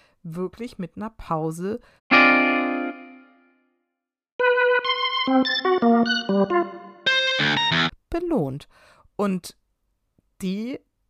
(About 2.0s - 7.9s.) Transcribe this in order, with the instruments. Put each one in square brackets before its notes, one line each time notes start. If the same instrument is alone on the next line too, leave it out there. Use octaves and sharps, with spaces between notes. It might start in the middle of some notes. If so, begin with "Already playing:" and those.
[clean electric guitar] C4 D4 F4 G#4 D5 D#5
[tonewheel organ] B4
C6
C4
A6
F#4
A#3
F#6
G3
F4
[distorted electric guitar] C5
D2
A#5
E2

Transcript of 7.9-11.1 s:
belohnt. Und die,